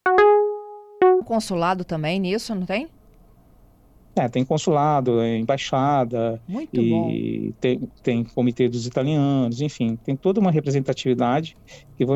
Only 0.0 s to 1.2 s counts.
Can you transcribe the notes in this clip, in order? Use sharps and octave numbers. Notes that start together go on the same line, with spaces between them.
F#4
G#4
F#4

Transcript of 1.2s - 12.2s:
um consulado também nisso, não tem? É, tem consulado, é, embaixada, Muito e. Tem, tem comitê dos italianos, enfim, tem toda uma representatividade que vão